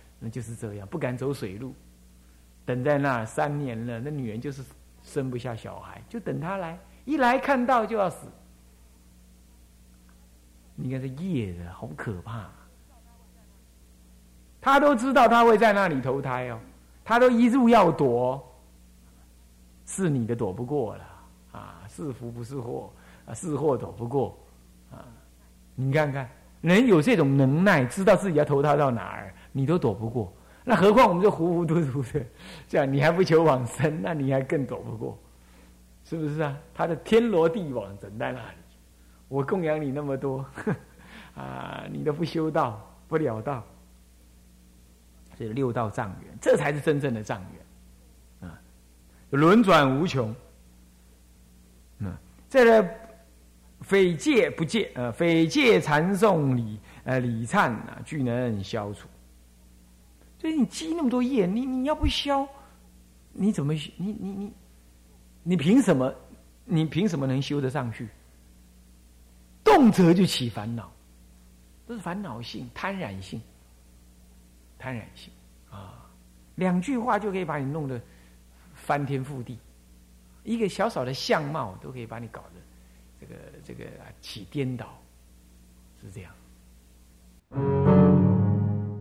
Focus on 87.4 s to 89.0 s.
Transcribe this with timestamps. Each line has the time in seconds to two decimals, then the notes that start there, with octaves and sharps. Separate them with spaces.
87.54 F#2 C#3
87.85 D3 F#3
88.16 G#2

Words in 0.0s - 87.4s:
那就是这样，不敢走水路，等在那三年了，那女人就是生不下小孩，就等他来，一来看到就要死。你看这业的好可怕。他都知道他会在那里投胎哦，他都一入要躲，是你的躲不过了啊！是福不是祸啊？是祸躲不过啊！你看看，人有这种能耐，知道自己要投胎到哪儿，你都躲不过，那何况我们这糊糊涂涂的，这样你还不求往生，那你还更躲不过，是不是啊？他的天罗地网整在那里，我供养你那么多啊，你都不修道不了道。这六道障缘，这才是真正的障缘啊！轮转无穷，嗯，这个匪戒不戒，呃，匪戒禅诵礼，呃，礼忏啊，俱能消除。所以你积那么多业，你你要不消，你怎么你你你你凭什么？你凭什么能修得上去？动辄就起烦恼，都是烦恼性、贪婪性。贪婪性啊，两句话就可以把你弄得翻天覆地，一个小小的相貌都可以把你搞得这个这个起颠倒，是这样。